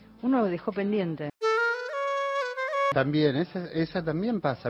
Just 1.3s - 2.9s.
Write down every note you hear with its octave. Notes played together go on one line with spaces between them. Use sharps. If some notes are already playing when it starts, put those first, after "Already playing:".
A4
A#4
B4
D#5
C#5
B4
C5
D#5
C#5